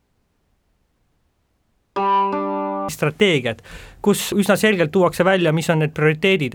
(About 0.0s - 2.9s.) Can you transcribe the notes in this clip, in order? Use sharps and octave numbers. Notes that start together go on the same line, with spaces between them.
G3
D4